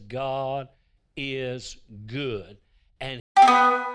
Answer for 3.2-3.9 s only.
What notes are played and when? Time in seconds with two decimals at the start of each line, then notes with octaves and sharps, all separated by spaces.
3.37 G4
3.42 C4
3.48 B3